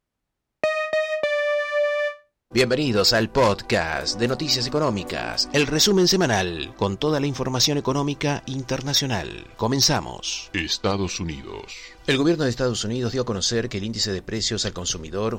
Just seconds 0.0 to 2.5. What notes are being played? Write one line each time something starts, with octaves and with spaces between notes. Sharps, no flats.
D#5
D#5
D5